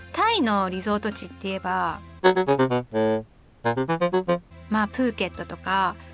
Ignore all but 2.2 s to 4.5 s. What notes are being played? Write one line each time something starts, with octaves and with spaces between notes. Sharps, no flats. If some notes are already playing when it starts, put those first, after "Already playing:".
F#3
F#3
C#3
C3
B2
A2
A#2
C3
E3
F3
F#3
F3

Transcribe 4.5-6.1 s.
まあプーケットとか